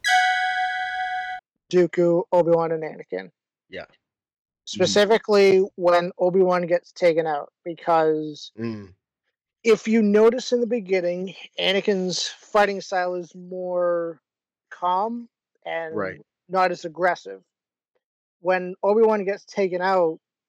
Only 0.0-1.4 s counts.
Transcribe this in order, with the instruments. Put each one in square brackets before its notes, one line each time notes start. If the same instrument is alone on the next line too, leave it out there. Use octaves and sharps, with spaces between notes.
[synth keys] F#5 G6 G#6 B6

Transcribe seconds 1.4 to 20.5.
Dooku, Obi Wan, and Anakin. Yeah. Specifically, when Obi Wan gets taken out, because Mm. if you notice in the beginning, Anakin's fighting style is more calm and Right. not as aggressive. When Obi Wan gets taken out